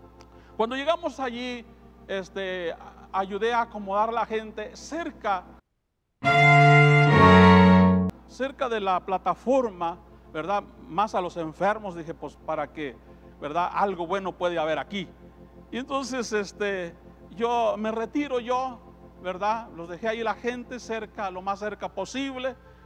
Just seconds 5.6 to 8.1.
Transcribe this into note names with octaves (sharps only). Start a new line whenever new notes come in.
D3 F5
F#2 A3 A#4 C#5